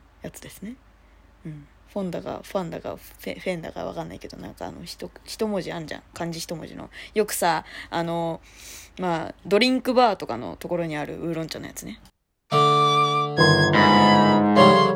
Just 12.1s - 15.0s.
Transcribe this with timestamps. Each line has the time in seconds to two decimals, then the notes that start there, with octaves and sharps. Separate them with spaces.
12.52 D3 A3 D6
13.38 G1 D#3 C6 G#6
13.75 G#2 B5
14.56 D2 C#3 F3 G3 C#5 C6